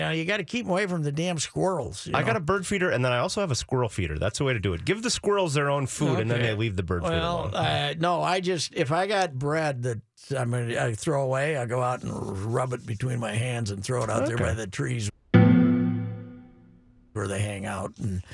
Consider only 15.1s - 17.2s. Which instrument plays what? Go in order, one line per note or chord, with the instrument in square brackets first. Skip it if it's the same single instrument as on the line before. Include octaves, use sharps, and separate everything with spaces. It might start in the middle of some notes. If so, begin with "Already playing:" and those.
[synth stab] A2 F3 B3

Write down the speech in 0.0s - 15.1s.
know you got to keep them away from the damn squirrels. I know. got a bird feeder, and then I also have a squirrel feeder. That's the way to do it. Give the squirrels their own food, and then they leave the bird feeder Well, uh, no, I just if I got bread that I'm gonna I throw away, I go out and rub it between my hands and throw it out there by the trees